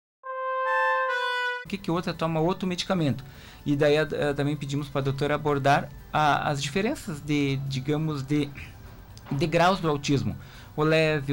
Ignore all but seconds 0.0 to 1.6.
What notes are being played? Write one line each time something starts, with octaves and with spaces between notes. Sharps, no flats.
C5
A5
B4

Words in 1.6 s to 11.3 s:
que, que outra toma outro medicamento? E daí a, a, também pedimos para a doutora abordar a, as diferenças de, digamos, de, de graus do autismo o leve,